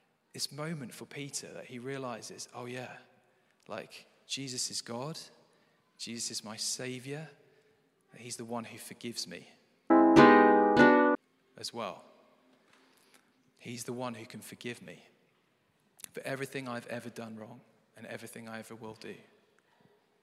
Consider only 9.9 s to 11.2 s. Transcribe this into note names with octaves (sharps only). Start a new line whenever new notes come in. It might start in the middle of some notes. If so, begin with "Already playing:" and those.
Already playing: G#3 C4 E4
G#3 B3 D#4 G4
B3 D4 F#4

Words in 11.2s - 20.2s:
as well. He's the one who can forgive me for everything I've ever done wrong and everything I ever will do.